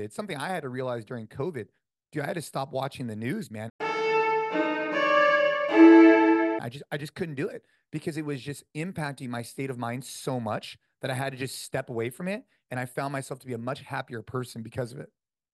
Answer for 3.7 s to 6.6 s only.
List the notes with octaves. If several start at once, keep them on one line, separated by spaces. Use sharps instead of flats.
A4
D#4
C#5 D5
E4 A4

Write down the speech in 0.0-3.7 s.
It's something I had to realize during COVID dude, I had to stop watching the news, man.